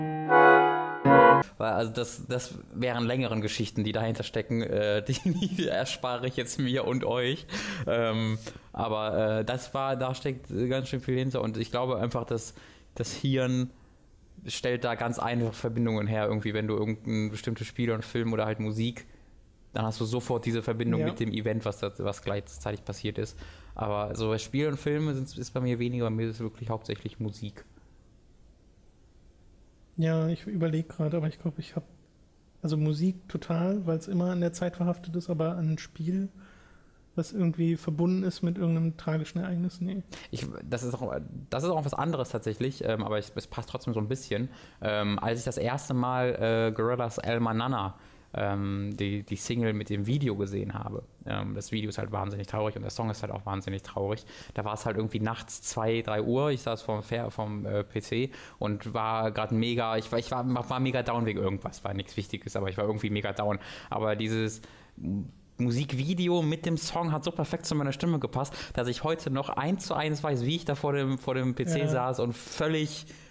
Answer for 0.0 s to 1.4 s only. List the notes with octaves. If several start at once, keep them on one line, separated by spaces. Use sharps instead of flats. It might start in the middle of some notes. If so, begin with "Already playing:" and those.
Already playing: D#3
C#4 F4 G#4 B4 F#5
C#3 A#3 C#4 F4 B4